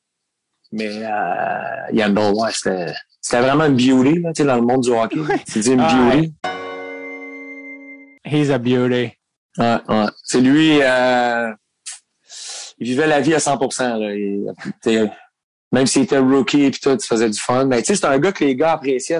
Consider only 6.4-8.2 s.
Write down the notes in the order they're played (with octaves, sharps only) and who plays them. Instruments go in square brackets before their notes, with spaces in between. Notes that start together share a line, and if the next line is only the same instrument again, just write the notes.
[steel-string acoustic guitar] C#4 A#4 D5 [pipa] F#4 C#5 F#5 [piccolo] C7